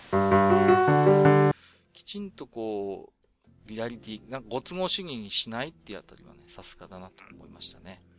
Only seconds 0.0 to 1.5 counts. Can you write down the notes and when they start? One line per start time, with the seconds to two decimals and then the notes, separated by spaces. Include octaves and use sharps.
0.13 G2
0.31 G2
0.50 F#4
0.68 F#4
0.88 D3
1.06 G3
1.25 D3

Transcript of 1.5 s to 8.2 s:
きちんとこう、リアリティ、なんかご都合主義にしないってあたりはね、さすがだなと思いましたね。